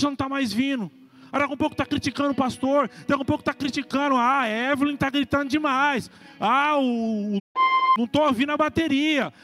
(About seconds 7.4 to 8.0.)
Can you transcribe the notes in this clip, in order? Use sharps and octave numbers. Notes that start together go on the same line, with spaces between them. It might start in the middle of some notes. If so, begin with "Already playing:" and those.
C6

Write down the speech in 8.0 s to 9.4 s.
não estou ouvindo a bateria.